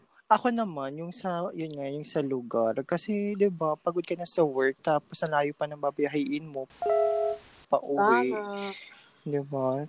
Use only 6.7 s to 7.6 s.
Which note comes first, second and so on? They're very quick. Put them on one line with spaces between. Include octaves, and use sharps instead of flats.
F5 G#4 E5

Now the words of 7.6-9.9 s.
pa uwi. Tama. Di ba?